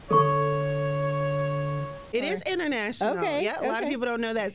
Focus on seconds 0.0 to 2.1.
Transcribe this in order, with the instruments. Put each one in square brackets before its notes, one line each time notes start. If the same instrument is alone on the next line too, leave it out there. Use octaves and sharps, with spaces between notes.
[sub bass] D3 [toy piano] A4 C#6 [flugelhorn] C#5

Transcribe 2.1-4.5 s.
It or? is international. Okay. Yeah, a okay. lot of people don't know that.